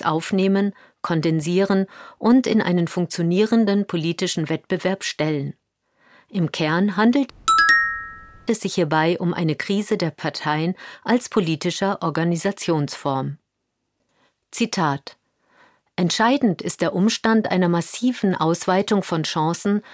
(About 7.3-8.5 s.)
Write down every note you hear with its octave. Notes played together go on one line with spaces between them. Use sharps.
E6
G#6
A#6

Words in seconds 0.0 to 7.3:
aufnehmen, kondensieren und in einen funktionierenden politischen Wettbewerb stellen. Im Kern handelt